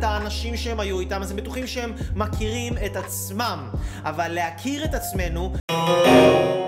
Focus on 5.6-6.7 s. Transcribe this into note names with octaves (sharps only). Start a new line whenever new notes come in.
E3
F3
F2 C3 D#3 F#3